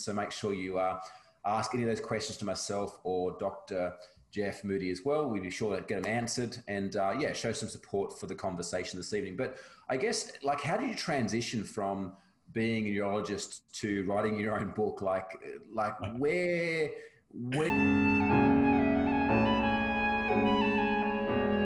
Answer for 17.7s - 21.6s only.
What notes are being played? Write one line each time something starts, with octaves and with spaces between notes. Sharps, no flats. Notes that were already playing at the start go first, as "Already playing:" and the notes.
Already playing: G#1 F#2 C#3 G#3 B3 A5
F#5
E1 D#2 C#3 F#3 G#5
G#5
F#5
E5
F#5
A5
G#5
B1 A2 F#3 C#4 F#4 A5
B5
G#5
A2 G#3 C#4 F#4 F#5
B5
A5
G#5
C#5
E1 E2 B2 G#3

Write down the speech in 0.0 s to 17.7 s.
so make sure you uh, ask any of those questions to myself or Dr. Jeff Moody as well. We'll be sure to get them answered and uh, yeah, show some support for the conversation this evening. But I guess, like, how do you transition from being a urologist to writing your own book? Like, like where where